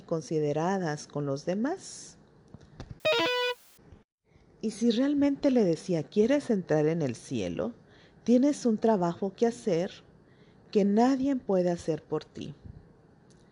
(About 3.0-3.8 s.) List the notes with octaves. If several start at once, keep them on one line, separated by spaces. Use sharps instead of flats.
D#5
A#4
E4
B4